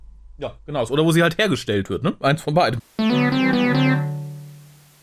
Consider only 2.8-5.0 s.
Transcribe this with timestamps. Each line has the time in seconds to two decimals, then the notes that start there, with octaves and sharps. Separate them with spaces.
2.99 A3
3.10 D3 F#3 B3
3.32 C4
3.39 E3 G3
3.53 B3
3.68 D3 F#3
3.75 C4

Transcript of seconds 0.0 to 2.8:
Ja, genau. Oder wo sie halt hergestellt wird, ne? Eins von beidem.